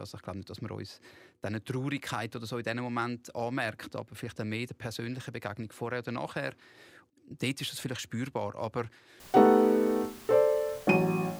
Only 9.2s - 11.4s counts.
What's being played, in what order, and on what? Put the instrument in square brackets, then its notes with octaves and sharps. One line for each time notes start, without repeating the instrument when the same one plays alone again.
[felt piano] A3 B3 D#4 G4 F#5
A4 C5 D5
A1 F#3 D#7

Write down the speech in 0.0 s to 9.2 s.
Also ich glaube nicht, dass wir uns diese Traurigkeit oder so in diesem Moment anmerkt, aber vielleicht dann mehr der persönlichen Begegnung vorher oder nachher. Dort ist das vielleicht spürbar, aber